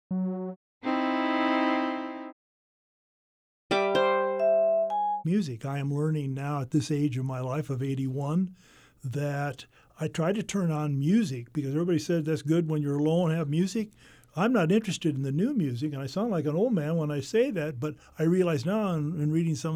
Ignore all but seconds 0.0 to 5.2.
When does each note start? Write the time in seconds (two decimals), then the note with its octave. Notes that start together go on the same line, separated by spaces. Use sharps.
0.11 F#3
0.84 C4 D#4 E4
3.71 G3 E5 D6
3.95 C5
4.40 E5
4.90 G#5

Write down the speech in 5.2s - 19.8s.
music, I am learning now at this age of my life of 81 that I try to turn on music because everybody said that's good when you're alone have music. I'm not interested in the new music, and I sound like an old man when I say that, but I realize now in, in reading some